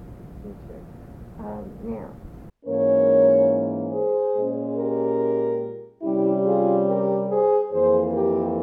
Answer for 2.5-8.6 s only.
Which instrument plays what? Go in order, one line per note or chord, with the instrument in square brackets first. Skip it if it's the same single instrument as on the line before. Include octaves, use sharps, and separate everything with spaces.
[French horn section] G#2 E3 A#3 C#4 A#4 C#5
G#4 C5
A#2 G#3 C#4
G4 A#4
C3 G3 C#4 E4 G4
F4 G#4
G4 A#4
G#4 C5
F2 E3 A#3 G#4 C5
G4 A#4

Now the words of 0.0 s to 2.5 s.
future. Um, now,